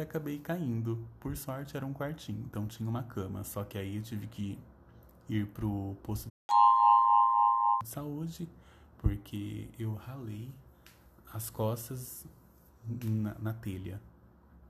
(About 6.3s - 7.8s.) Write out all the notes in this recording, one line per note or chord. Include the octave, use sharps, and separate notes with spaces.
G#5 A#5 C6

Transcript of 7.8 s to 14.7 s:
de saúde porque eu ralei as costas na, na telha.